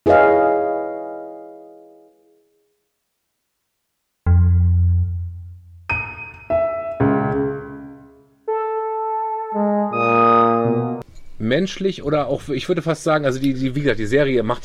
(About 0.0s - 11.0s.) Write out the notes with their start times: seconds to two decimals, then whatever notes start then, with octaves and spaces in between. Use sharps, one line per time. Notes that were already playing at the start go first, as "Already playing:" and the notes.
0.06 E4 G#4 B4 C#5 D#5 F5
4.27 F2
5.90 D#7
6.50 E5
7.00 C#2
8.48 A4
9.54 G#3
9.92 A#2 D#6
10.65 B2